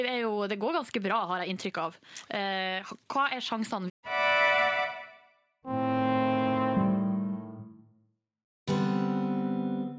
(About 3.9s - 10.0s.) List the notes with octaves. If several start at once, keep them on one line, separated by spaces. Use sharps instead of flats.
D5 E5 F#5 B5 D6
A2 D#3 C4
G3
D3 G3 B3 C4